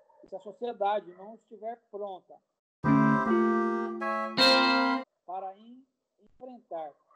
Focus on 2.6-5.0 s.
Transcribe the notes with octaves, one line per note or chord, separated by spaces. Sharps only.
D3 A3 C#4 E4 G4 C5
A3 A#3 F4 G4
C#5 E5 G#5
A#3 C4 C5 F5 B5